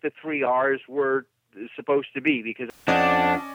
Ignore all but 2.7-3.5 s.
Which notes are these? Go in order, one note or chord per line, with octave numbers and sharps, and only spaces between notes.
F2 C#4 D4 D5 D#5 F#5